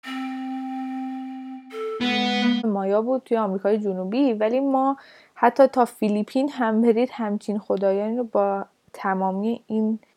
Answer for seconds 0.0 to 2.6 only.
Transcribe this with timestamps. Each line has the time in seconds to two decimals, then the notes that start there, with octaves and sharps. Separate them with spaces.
0.05 C4
1.71 A4
2.01 G#3 B3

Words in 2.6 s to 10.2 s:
مایا بود توی آمریکای جنوبی ولی ما حتی تا فیلیپین هم برید همچین خدایانی رو با تمامی این